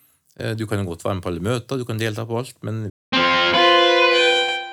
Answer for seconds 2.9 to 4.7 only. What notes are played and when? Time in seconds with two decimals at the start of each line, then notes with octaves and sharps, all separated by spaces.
3.13 F3 C4
3.54 F4 B4 C5
4.13 G5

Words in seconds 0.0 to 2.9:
Eh, Du kan godt være med på alle møter, du kan delta på alt, men